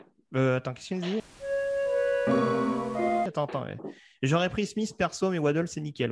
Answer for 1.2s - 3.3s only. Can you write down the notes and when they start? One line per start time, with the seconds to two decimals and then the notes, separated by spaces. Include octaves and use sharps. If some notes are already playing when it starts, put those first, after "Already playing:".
1.41 C#5
1.86 B4
2.27 C3 A3 A#3 C#6
2.95 F4 D#5 F5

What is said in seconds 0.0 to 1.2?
Attends, qu'est-ce qu'il nous dit?